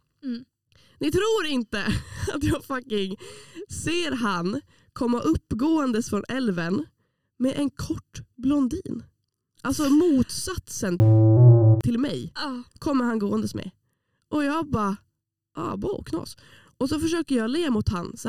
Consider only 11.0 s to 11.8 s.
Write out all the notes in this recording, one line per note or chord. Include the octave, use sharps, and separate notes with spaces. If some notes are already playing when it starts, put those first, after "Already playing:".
Already playing: A2
B2
A#2
A2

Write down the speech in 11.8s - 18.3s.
till mig Ja. kommer han gåendes med. Och jag bara, ah, bo, knas. Och så försöker jag le mot han så